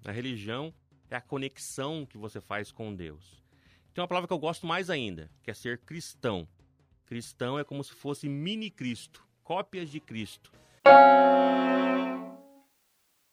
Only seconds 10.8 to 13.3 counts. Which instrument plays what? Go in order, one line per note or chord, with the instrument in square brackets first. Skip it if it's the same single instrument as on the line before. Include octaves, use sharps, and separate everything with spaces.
[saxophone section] F#3 A3 C4 [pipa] C#4 [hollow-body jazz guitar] C#5 F5